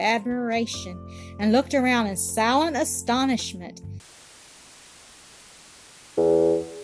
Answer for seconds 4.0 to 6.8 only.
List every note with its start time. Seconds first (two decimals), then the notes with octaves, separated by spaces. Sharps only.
6.18 E2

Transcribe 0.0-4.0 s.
admiration and looked around in silent astonishment.